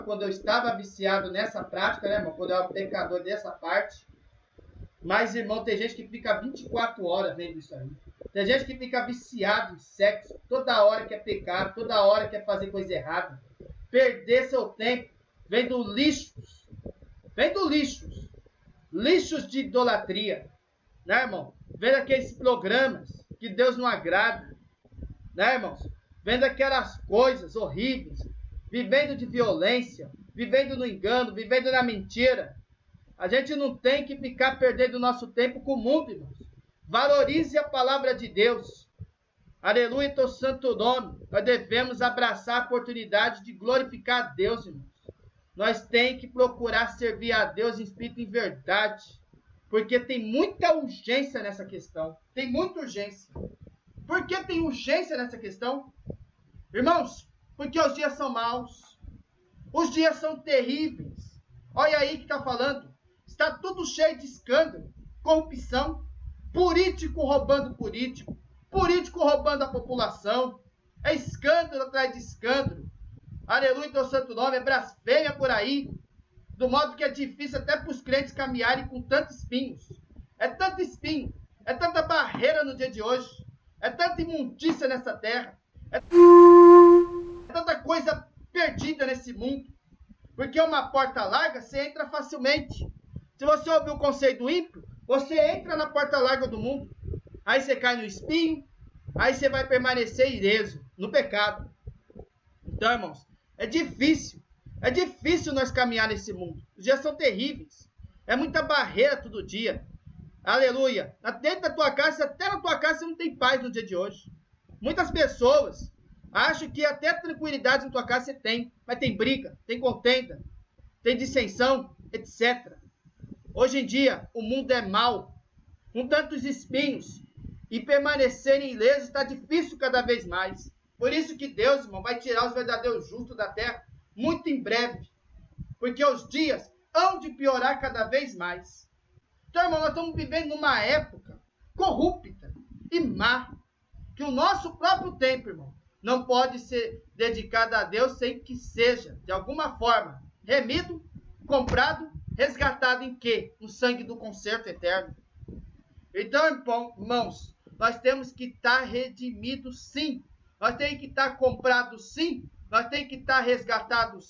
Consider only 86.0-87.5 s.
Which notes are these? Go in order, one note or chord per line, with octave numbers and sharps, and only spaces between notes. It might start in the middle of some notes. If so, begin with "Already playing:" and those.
F4